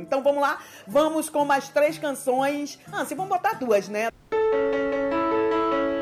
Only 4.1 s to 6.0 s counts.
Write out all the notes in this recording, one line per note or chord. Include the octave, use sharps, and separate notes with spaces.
A4
C#4
C#4
C#4
E4
A4
E4
C#4